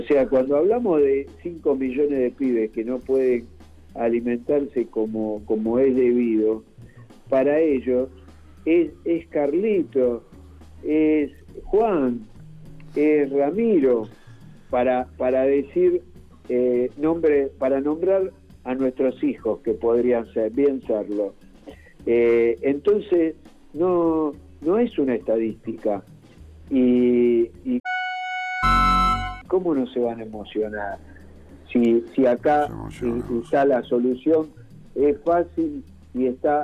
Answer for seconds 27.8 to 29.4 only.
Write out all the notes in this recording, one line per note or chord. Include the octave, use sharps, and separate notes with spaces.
F#5 F#6
F#1 C6 E6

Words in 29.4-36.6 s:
cómo no se van a emocionar. Si, si acá está la solución, es fácil y está